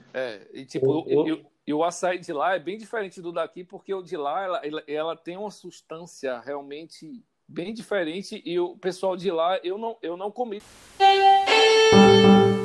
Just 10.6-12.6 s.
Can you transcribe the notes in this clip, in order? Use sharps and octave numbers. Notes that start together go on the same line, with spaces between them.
G4
A4
G3
G3